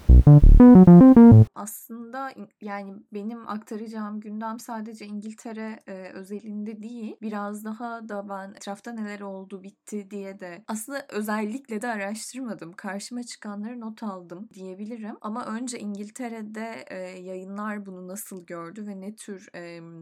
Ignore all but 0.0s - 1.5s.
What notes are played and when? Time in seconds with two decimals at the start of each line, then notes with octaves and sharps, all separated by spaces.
0.09 B1
0.27 D3
0.42 D1
0.60 B3
0.75 F#3
0.87 F3
1.01 C4
1.16 A#3
1.31 A2